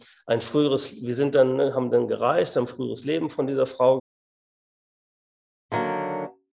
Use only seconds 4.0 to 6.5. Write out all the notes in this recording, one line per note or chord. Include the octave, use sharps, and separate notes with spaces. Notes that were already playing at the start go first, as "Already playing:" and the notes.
D3 D#3 F#3 A#3